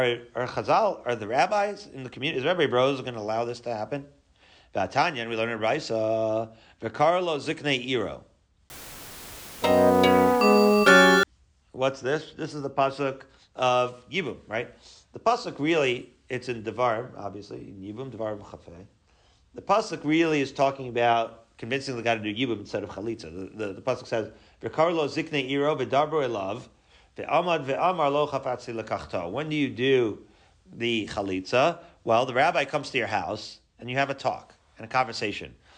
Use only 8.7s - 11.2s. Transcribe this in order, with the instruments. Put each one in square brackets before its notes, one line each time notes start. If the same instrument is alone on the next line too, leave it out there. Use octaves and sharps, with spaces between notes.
[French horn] F#2 [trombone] B3 [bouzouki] C4 D#5 A#5
[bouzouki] C#4
[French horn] G#3 [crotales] D6
[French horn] F#3 [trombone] C#4 [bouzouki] G4 C#5 G#5 [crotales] F6 F#6 A6